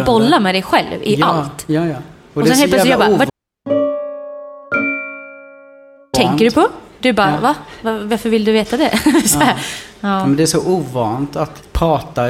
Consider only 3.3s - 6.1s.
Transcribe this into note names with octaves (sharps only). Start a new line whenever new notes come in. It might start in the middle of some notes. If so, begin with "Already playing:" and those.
C#4 D5
C#4 D#5 F6 D7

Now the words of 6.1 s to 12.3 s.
tänker du på? Du bara, Ja. va? va? Varför vill du veta det? Ja, Ja. men det är så ovant att prata.